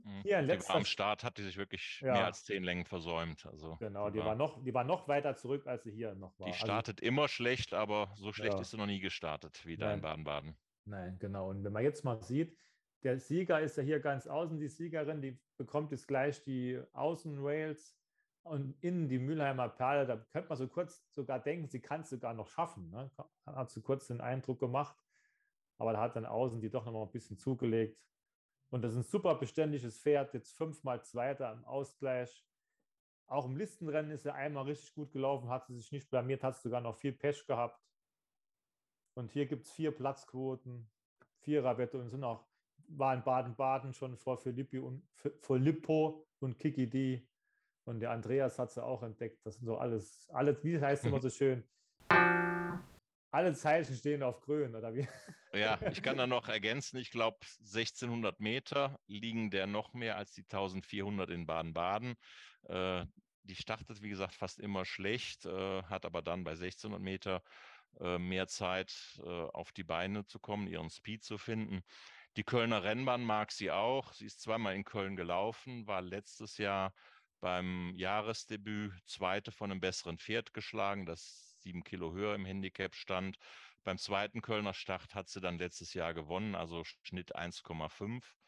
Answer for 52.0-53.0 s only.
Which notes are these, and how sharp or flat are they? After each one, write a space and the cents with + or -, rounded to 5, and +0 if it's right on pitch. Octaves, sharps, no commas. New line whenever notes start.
F3 -10 D4 +0 F#4 +0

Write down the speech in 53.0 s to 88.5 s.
alle Zeichen stehen auf grün, oder wie? Ja, ich kann da noch ergänzen, ich glaube 1600 Meter liegen der noch mehr als die 1400 in Baden-Baden. Äh, die startet, wie gesagt, fast immer schlecht, äh, hat aber dann bei 1600 Meter äh, mehr Zeit, äh, auf die Beine zu kommen, ihren Speed zu finden. Die Kölner Rennbahn mag sie auch. Sie ist zweimal in Köln gelaufen, war letztes Jahr beim Jahresdebüt Zweite von einem besseren Pferd geschlagen, das sieben Kilo höher im Handicap stand. Beim zweiten Kölner Start hat sie dann letztes Jahr gewonnen, also Schnitt 1,5.